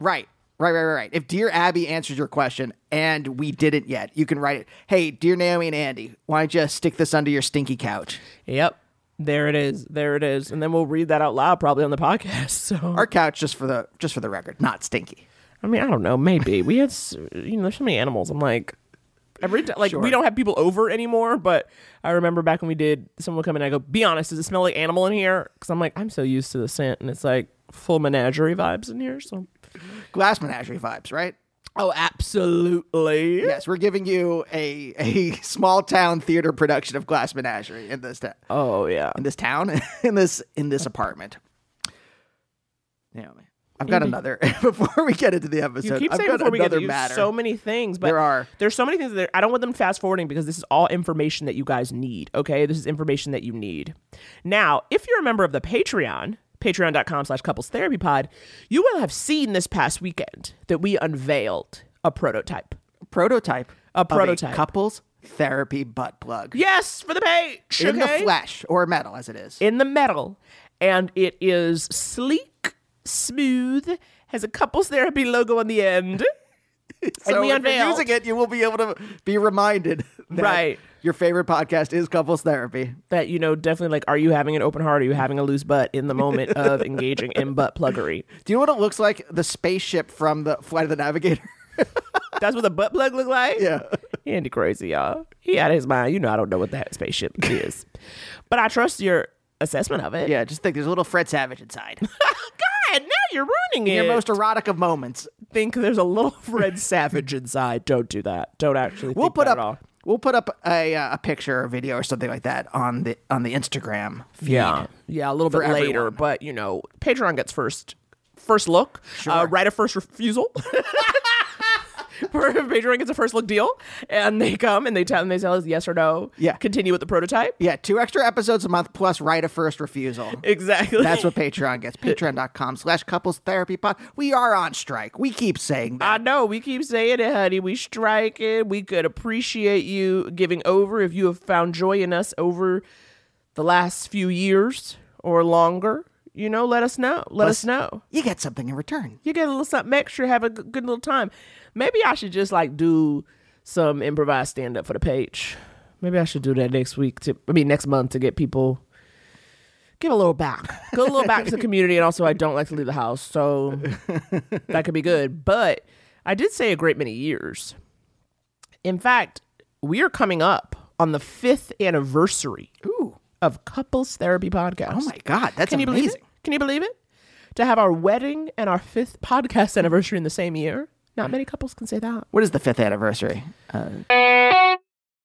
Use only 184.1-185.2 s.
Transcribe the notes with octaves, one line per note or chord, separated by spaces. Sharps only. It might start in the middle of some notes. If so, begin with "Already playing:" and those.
Already playing: B3
F#4